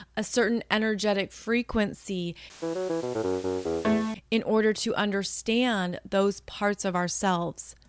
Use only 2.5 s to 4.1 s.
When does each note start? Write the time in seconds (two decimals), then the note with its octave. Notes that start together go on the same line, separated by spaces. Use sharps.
2.62 E3
2.75 F#3
2.89 E3
3.02 B2
3.15 A2
3.23 F#2
3.44 F#2
3.65 E2
3.85 E2 A3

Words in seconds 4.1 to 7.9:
in order to understand those parts of ourselves.